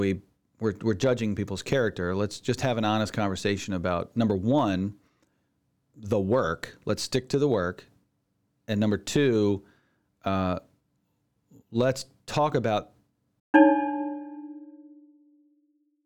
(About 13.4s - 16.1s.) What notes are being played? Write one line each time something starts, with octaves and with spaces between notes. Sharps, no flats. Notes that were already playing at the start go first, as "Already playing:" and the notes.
D4 D#4 C#5 D5 A5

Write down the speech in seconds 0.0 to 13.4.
we we're, we're judging people's character. Let's just have an honest conversation about number one, the work. Let's stick to the work, and number two, uh, let's talk about.